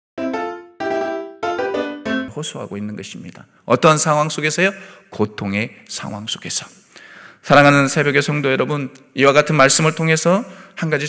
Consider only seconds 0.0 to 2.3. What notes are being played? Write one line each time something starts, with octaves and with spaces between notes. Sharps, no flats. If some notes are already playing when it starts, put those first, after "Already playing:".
C4 E4
F4 A4
E4 G4
E4 G4
E4 G4
F4 A4
G4 B4
B3 D4
A3 C4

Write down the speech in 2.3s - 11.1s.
호소하고 있는 것입니다. 어떠한 상황 속에서요? 고통의 상황 속에서. 사랑하는 새벽의 성도 여러분, 이와 같은 말씀을 통해서 한 가지